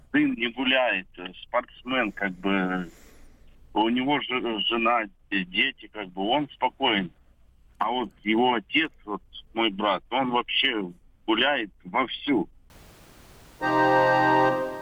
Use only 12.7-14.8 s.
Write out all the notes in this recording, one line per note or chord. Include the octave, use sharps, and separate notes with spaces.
C3 F3 D#4 G4 C5 A#5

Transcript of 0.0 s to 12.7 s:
Сын не гуляет, э, спортсмен, как бы. У него жена, дети, как бы, он спокоен. А вот его отец, вот мой брат, он вообще гуляет вовсю.